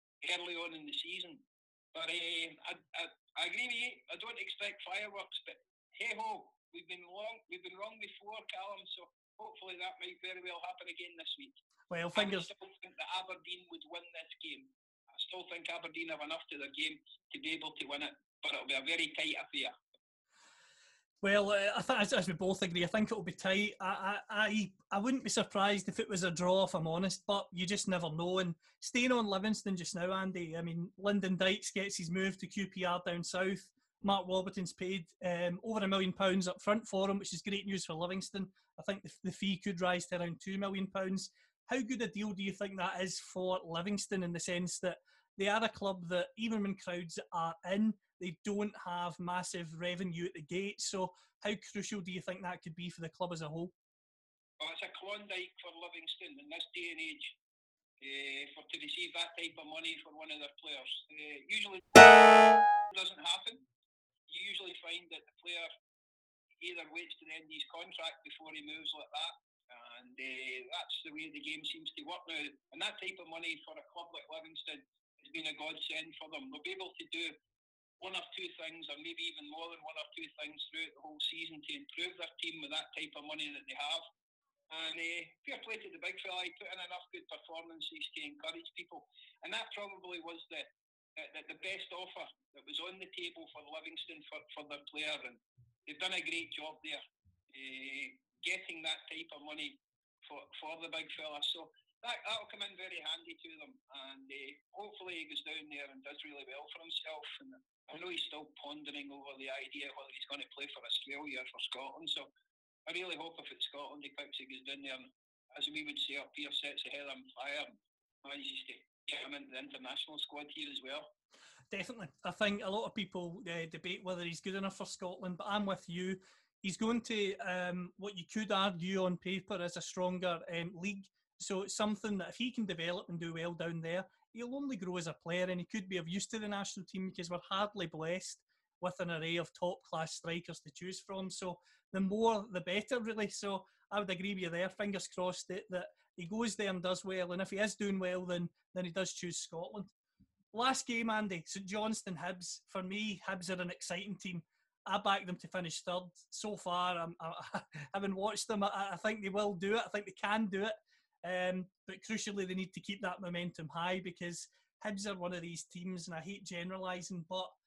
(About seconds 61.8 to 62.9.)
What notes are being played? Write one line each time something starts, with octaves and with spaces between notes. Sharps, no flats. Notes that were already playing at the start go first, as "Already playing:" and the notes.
A3 A#4 D#5 E5 F#5 G#5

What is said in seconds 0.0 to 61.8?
early on in the season. But uh, I, I, I agree with you. I don't expect fireworks, but hey ho, we've been wrong. We've been wrong before, Callum. So hopefully that might very well happen again this week. Well, fingers. I still think that Aberdeen would win this game. I still think Aberdeen have enough to their game to be able to win it, but it'll be a very tight affair. Well, uh, I think as, as, we both agree, I think it'll be tight. I, I, I wouldn't be surprised if it was a draw, if I'm honest, but you just never know. And staying on Livingston just now, Andy, I mean, Lyndon Dykes gets his move to QPR down south. Mark Warburton's paid um, over a million pounds up front for him, which is great news for Livingston. I think the, the fee could rise to around two million pounds. How good a deal do you think that is for Livingston in the sense that they are a club that even when crowds are in, they don't have massive revenue at the gate. So how crucial do you think that could be for the club as a whole? Well, it's a Klondike for Livingston in this day and age. Uh, for to receive that type of money for one of their players, uh, usually